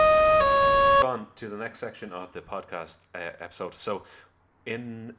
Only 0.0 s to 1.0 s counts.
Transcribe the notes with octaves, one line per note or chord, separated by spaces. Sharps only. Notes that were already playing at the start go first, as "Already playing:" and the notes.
Already playing: D#5
C#5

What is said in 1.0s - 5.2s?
on to the next section of the podcast uh, episode. So, in